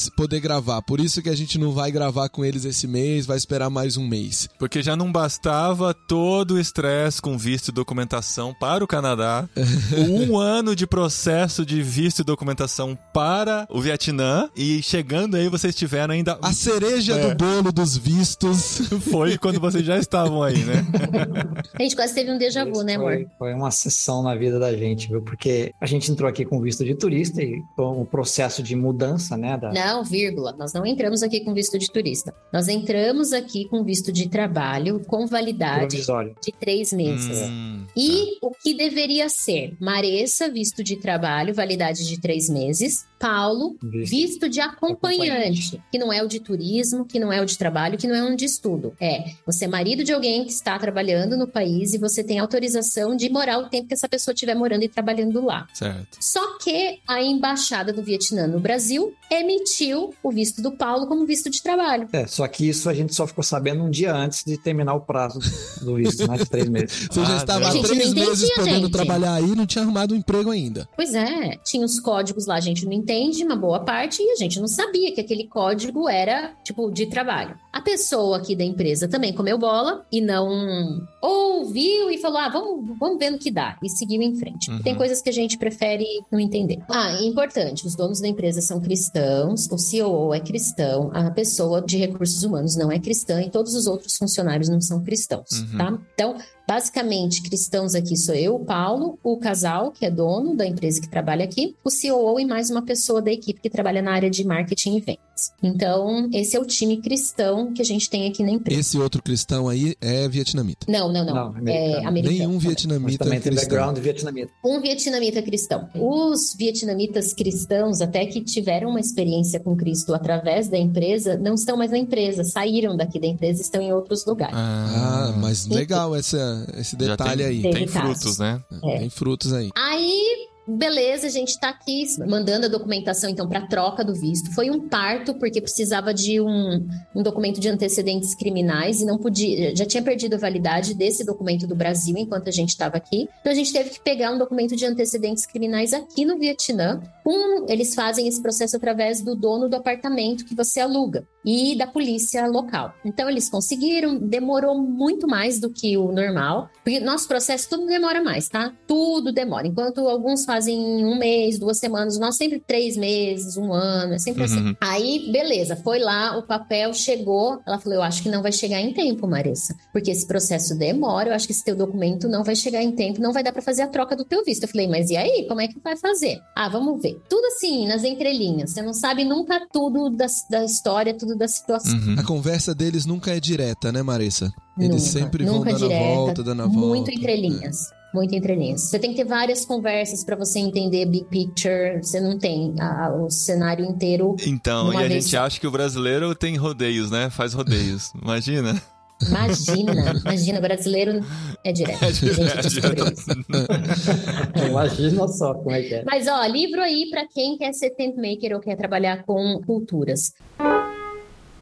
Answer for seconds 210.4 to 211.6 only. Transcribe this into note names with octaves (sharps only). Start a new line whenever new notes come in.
D4
B4
G#4